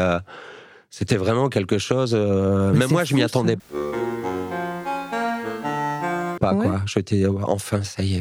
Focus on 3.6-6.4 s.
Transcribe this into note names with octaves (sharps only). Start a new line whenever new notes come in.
D2
A#2
F#2
F3
C#4
A#3
A2
D3
F3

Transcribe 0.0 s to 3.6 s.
euh, c'était vraiment quelque chose. euh, Mais même moi, je m'y attendais ça.